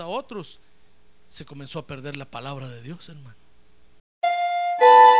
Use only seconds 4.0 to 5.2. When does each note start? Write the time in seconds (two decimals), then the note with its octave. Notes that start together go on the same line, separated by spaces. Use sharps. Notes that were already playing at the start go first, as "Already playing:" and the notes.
4.23 F5
4.81 B4 A5 B5